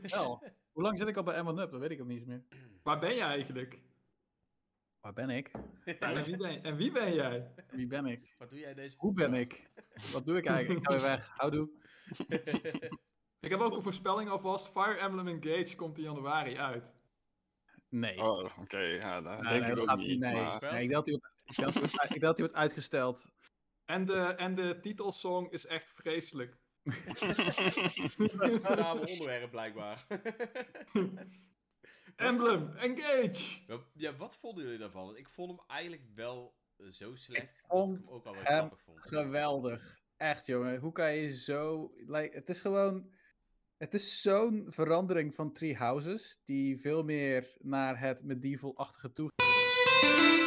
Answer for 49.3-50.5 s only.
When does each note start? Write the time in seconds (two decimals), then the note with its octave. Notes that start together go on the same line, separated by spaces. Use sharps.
49.40 B4
49.86 C5
50.03 D4
50.18 E4